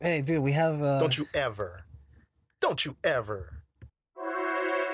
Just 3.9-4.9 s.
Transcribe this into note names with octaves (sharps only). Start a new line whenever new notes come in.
E4 F#4 C5 C#5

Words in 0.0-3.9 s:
Hey, dude, we have. Uh, Don't you ever, don't you ever